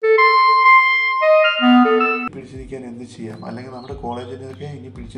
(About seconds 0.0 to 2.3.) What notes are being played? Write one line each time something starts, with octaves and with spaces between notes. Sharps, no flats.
A4
C6
C6
D#5
F6
B3
A4
E6